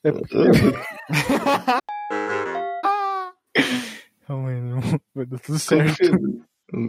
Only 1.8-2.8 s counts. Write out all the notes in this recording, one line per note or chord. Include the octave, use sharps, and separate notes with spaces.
G#5
G#2 A#4
G#2
G4
F2
F5